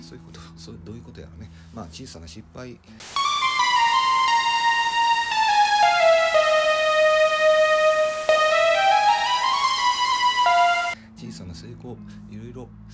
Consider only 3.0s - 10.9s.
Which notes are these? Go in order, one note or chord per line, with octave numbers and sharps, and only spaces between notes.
C#6
D6
C6
B5
A#5
C6
A#5
A5
G#5
G#5
F5
E5
D#5
D#5
E5
G5
G#5
A#5
B5
C6
C#6
C6
B5
C6
B5
F5